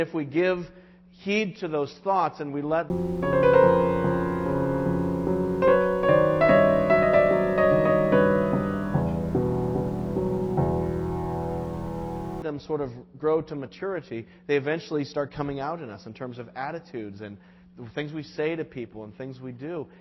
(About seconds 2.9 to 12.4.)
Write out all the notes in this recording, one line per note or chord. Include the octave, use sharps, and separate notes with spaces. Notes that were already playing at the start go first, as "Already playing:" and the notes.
Already playing: F2 F#3
C#3 C#5
C5
B4
A#4 C5
F2
F2
C#3
F2
F#3
C5
F#3 B4 C#5
C#5
D#3 C5 D5
E5
G2 C#5 D#5
F#3 E5
D#5
D5 E5
F#3
C#5 D#5
D#3
C#5 D#5
G2 B4 C#5
G2
E2
B2
B2
F#3
E2